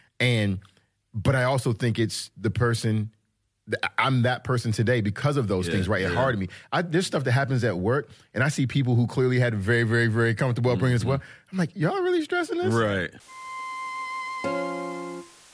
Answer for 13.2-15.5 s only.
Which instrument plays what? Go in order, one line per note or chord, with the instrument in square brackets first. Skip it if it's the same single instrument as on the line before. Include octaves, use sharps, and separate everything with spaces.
[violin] C6
[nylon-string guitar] F3 C#4